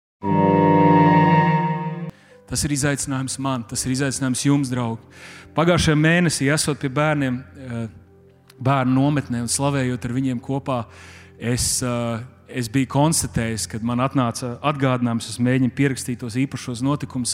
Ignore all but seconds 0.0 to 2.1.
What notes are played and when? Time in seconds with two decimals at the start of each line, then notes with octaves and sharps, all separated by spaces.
0.24 G2 D#3 F3 A#5